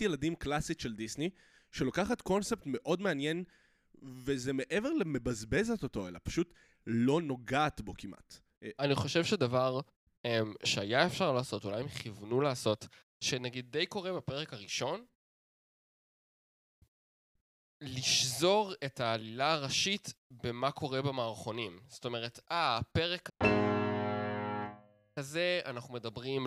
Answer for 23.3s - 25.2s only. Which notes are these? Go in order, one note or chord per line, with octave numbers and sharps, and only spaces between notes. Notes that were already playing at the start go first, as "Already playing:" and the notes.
G#2 B2 G#3 E7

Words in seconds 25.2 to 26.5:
הזה, אנחנו מדברים,